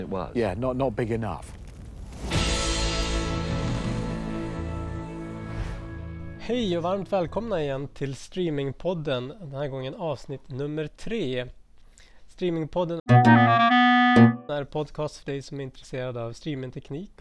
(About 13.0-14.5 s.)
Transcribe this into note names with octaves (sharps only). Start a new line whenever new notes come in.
B2 B3
A#2 D#4
B3
A#3
A#3
B3
A#2